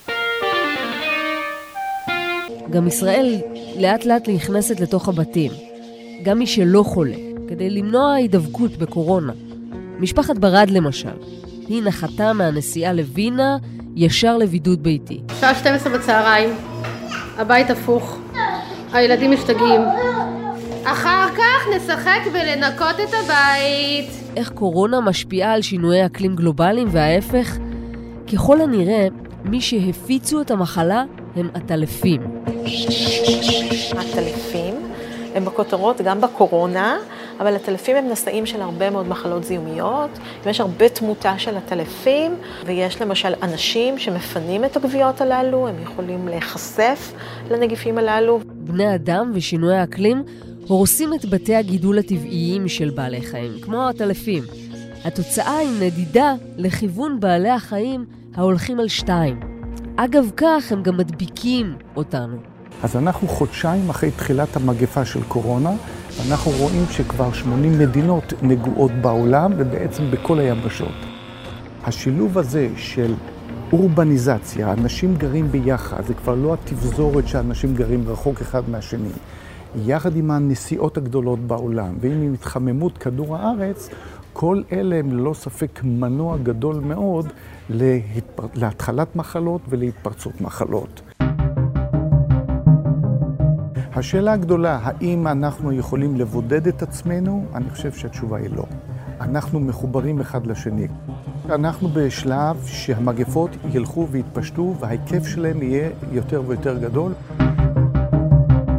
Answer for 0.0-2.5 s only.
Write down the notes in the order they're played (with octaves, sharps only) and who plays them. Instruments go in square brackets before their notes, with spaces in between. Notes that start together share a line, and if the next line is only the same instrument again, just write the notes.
[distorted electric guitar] A#4 [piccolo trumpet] F5
[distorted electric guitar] G4 [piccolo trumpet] D5
[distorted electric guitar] F4
D4
C4
A#3
D4
D#4
[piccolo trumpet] D5
G5
[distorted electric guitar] F4 [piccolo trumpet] F5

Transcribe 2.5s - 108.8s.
גם ישראל לאט לאט נכנסת לתוך הבתים. גם מי שלא חולה, כדי למנוע הידבקות בקורונה. משפחת ברד למשל, היא נחתה מהנסיעה לווינה ישר לבידוד ביתי. שעה 12 בצהריים, הבית הפוך, הילדים משתגעים. אחר כך נשחק בלנקות את הבית. איך קורונה משפיעה על שינויי אקלים גלובליים וההפך? ככל הנראה, מי שהפיצו את המחלה הם עטלפים. הטלפים הם בכותרות גם בקורונה, אבל הטלפים הם נשאים של הרבה מאוד מחלות זיהומיות, ויש הרבה תמותה של הטלפים, ויש למשל אנשים שמפנים את הגוויות הללו, הם יכולים להיחשף לנגיפים הללו. בני אדם ושינוי האקלים הורסים את בתי הגידול הטבעיים של בעלי חיים, כמו העטלפים. התוצאה היא נדידה לכיוון בעלי החיים ההולכים על שתיים. אגב כך, הם גם מדביקים אותנו. אז אנחנו חודשיים אחרי תחילת המגפה של קורונה, ואנחנו רואים שכבר 80 מדינות נגועות בעולם ובעצם בכל היבשות. השילוב הזה של אורבניזציה, אנשים גרים ביחד, זה כבר לא התבזורת שאנשים גרים רחוק אחד מהשני. יחד עם הנסיעות הגדולות בעולם ועם התחממות כדור הארץ, כל אלה הם ללא ספק מנוע גדול מאוד להתפר... להתחלת מחלות ולהתפרצות מחלות. השאלה הגדולה, האם אנחנו יכולים לבודד את עצמנו? אני חושב שהתשובה היא לא. אנחנו מחוברים אחד לשני. אנחנו בשלב שהמגפות ילכו ויתפשטו וההיקף שלהם יהיה יותר ויותר גדול.